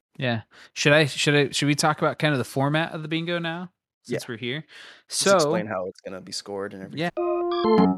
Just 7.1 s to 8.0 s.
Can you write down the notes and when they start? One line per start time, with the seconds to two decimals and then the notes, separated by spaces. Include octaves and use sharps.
7.17 F4 D#5
7.52 D6 G#6
7.64 A3 A4 C6
7.78 F#2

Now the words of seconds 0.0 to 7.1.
yeah. Should I should I should we talk about kind of the format of the bingo now since Yeah. we're here? Just So explain how it's gonna be scored and everything.